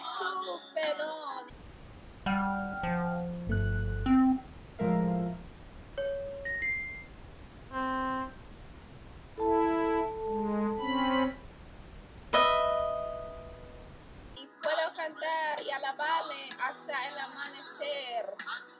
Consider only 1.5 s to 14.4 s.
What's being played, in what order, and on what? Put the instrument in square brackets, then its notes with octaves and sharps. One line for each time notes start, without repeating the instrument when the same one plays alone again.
[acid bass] G3 [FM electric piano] F#5 G5 F6
[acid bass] F3
[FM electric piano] G1 A3 F#6
[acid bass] C4
[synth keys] A2 F3 G#3 A#4 E5 F5
[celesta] C#5
A#6
C7
[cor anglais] C4
[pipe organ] E4 [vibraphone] A4 A5
[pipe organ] G#3
C4 C#4 B5
[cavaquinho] B4 D#5 E5